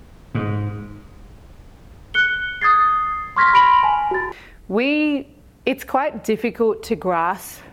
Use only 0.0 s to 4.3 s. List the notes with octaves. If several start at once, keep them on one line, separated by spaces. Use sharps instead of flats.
G#2
F#6 C#7 G7
D#6 G#6 A6 C7
C6 C#6 F6 G#6 A#6 B6
B5 A#6 D7 F7 F#7
G#5 A5
F#4 A6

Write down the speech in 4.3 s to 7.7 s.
we it's quite difficult to grasp